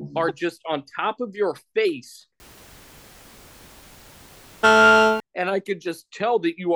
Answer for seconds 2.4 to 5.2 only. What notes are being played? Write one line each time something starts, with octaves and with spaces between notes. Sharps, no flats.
A3 F6